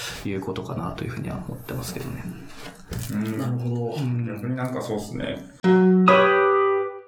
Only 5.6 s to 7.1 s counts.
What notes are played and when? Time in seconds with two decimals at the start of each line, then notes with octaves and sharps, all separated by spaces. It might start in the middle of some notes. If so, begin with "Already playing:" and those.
5.64 F#3
6.08 G4 B4 C#5 B5 D#6